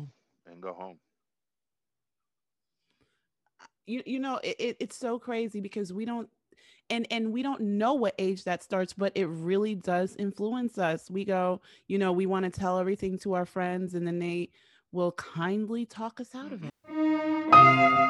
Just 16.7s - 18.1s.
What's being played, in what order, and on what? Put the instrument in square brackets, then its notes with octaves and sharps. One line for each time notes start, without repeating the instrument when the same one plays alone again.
[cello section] D#4
[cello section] C3 F5 [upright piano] D#6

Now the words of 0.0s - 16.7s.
home and go home. You you know it, it, it's so crazy because we don't and and we don't know what age that starts, but it really does influence us. We go, you know, we want to tell everything to our friends, and then they will kindly talk us out of Mhm.